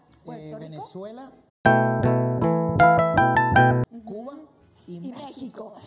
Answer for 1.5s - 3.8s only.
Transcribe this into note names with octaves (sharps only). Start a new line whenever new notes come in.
B2 A3 E4 G5
B2 A3 E4
E3 A3 E4
E3 A3 E4 F5
E5
B2 A3 E4 G5
A5
B2 A3 E4 G5